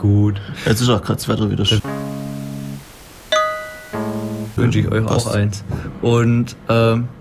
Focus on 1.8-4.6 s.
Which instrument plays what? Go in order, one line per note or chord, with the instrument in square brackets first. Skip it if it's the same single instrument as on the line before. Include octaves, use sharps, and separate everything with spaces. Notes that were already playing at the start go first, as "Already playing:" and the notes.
[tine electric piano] C#3 G#3
[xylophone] D#5 D#6 [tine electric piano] F#6 B6
[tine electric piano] A2 G#3